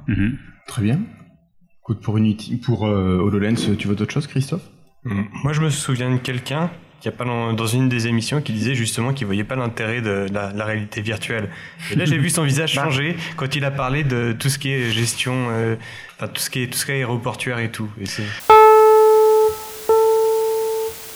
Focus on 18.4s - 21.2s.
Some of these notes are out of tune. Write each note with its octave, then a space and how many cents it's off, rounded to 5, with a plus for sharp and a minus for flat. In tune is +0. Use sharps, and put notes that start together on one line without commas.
A4 -20
A4 +15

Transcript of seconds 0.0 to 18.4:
Mhm. Très bien. Écoute, pour, Unity, pour euh, HoloLens, tu veux d'autres choses, Christophe? Mm. Moi, je me souviens de quelqu'un qui a pas dans, dans une des émissions qui disait justement qu'il voyait pas l'intérêt de la, la réalité virtuelle. Et là, j'ai vu son visage changer quand il a parlé de tout ce qui est gestion, euh, enfin tout ce qui est tout ce qui est aéroportuaire et tout. Et c'est